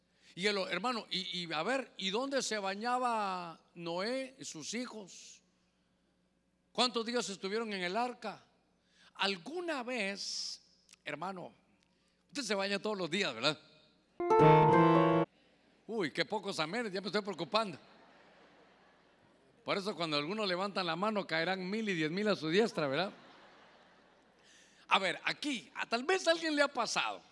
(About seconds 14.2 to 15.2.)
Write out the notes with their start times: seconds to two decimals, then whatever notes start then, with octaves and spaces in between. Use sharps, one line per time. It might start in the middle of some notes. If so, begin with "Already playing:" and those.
Already playing: F4
14.30 A4
14.39 D#3 A#4
14.72 E3 C5
14.95 C#5